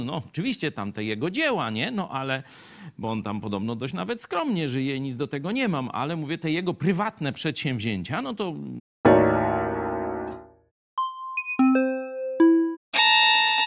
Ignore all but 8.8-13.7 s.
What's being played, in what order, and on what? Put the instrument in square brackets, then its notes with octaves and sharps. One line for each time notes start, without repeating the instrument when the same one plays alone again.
[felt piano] A1 D#2 D#4 F#4 C#5 D5
[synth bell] C6
D#7
C4
C5
E4
[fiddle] A5 A#5